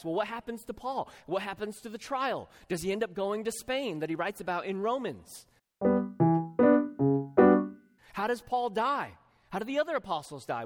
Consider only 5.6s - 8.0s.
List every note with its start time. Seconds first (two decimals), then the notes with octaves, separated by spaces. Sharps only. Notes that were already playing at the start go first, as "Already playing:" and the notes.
5.81 G3 B3
6.20 E3
6.59 B3 D4
6.99 C#3
7.37 G3 B3 D4 F#4